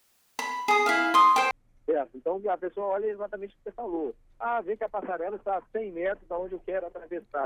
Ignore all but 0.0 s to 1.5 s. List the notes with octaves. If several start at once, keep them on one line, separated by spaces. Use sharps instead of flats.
B5
G#4 D#6
E4 E5 F5
C6 D#6
C5 G5